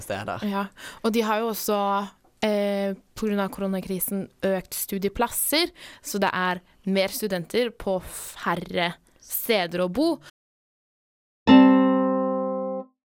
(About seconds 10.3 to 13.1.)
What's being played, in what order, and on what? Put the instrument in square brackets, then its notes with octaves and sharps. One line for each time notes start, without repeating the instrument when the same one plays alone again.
[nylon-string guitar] G3 C4 A5